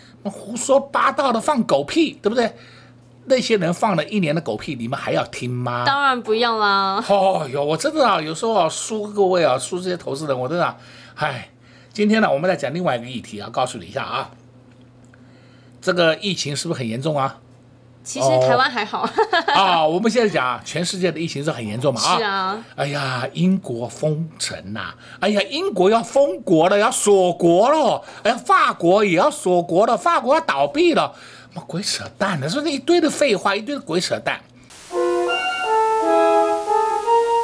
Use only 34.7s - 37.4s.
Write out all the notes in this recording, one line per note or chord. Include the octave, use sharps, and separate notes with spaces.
F4 B4
F#5 F6
A4
E4 G#4
G#4 A4
A#4 A#5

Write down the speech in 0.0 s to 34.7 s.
胡说八道的放狗屁，对不对？那些人放了一年的狗屁，你们还要听吗？当然不要啦。哦哟，我真的啊，有时候啊，输各位啊，输这些投资人，我真的、啊，唉，今天呢，我们来讲另外一个议题啊，告诉你一下啊。这个疫情是不是很严重啊？其实台湾还好啊。我们现在讲全世界的疫情是很严重嘛？啊，是啊。哎呀，英国封城呐、啊！哎呀，英国要封国了，要锁国了。哎呀，法国也要锁国了，法国要倒闭了。什么鬼扯淡的，说这一堆的废话，一堆的鬼扯淡。